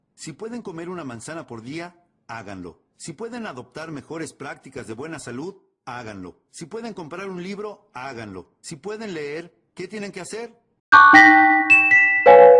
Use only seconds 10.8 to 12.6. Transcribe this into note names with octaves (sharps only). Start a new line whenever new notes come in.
A5 C#6 D6 F#6 G6
D#4 G5 A#6 B6
E7
B6
B4 C#5 F5 G#5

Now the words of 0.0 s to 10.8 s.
Si pueden comer una manzana por día, háganlo. Si pueden adoptar mejores prácticas de buena salud, háganlo. Si pueden comprar un libro, háganlo. Si pueden leer, ¿qué tienen que hacer?